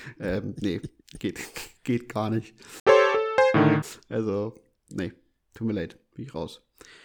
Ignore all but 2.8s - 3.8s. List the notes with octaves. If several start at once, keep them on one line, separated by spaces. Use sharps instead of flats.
G4 A4 C5 C#5 C6
A4
C5 G#5
A2 D3 D#3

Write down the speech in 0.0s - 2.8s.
Ähm, nee, geht, geht gar nicht.